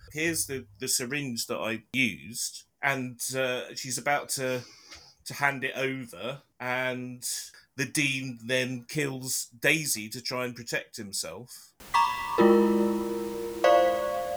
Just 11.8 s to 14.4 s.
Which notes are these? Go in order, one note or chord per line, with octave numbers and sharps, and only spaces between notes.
A#5 B5 C#6 D6 B6
G#3 E4 F4 A#4
C5 D5 F5 C#6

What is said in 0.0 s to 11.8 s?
Here's the, the syringe that I used, and uh, she's about to to hand it over, and the dean then kills Daisy to try and protect himself.